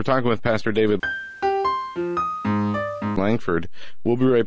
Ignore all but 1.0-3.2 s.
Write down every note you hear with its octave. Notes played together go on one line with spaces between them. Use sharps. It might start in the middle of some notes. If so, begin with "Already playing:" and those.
G6
G4
C6
F3
D#6
G#2
D5
G#2